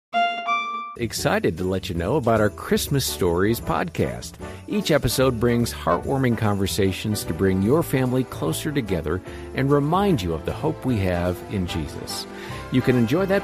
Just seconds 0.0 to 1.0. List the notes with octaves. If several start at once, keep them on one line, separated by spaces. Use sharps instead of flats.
F5
D6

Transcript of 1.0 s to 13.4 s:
excited to let you know about our Christmas Stories podcast. Each episode brings heartwarming conversations to bring your family closer together and remind you of the hope we have in Jesus. You can enjoy that